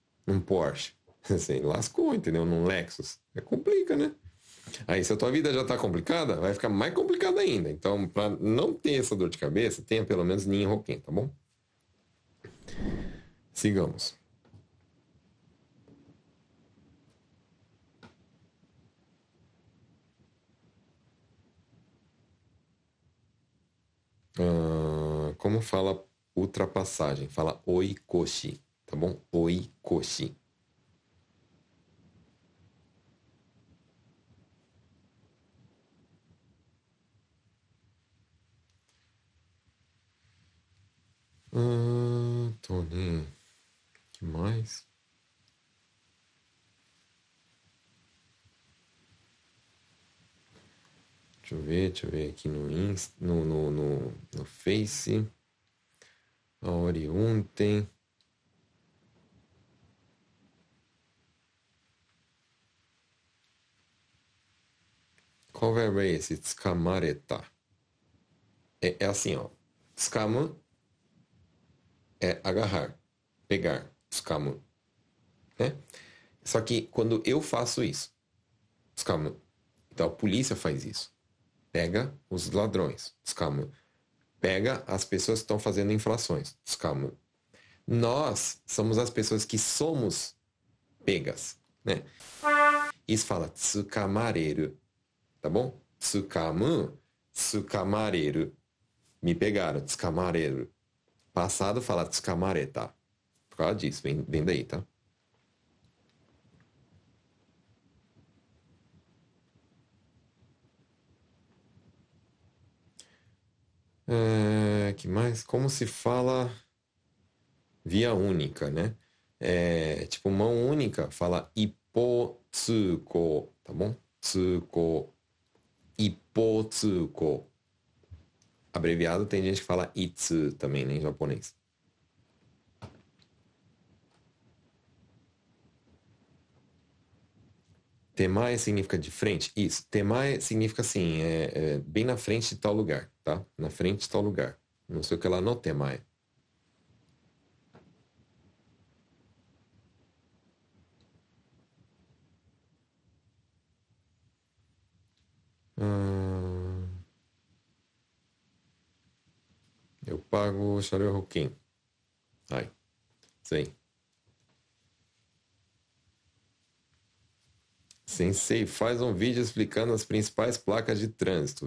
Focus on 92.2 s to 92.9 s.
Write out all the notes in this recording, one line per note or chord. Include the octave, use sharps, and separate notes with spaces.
D4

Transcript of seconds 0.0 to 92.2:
num Porsche. Assim, lascou, entendeu? Num Lexus. É complica, né? Aí, se a tua vida já está complicada, vai ficar mais complicada ainda. Então, para não ter essa dor de cabeça, tenha pelo menos Ninho roquim, tá bom? Sigamos. Ah, como fala ultrapassagem? Fala oikoshi, tá bom? Oikoshi. Ah, tô que mais? Deixa eu ver, deixa eu ver aqui no Insta, no, no, no, no Face. A Ori ontem. Qual verbo é esse? Tsukamareta. É, é assim, ó. Tsukama é agarrar, pegar, tsukamu. Né? Só que quando eu faço isso, tsukamu. Então a polícia faz isso pega os ladrões, descalma. Pega as pessoas que estão fazendo infrações, descalma. Nós somos as pessoas que somos pegas, né?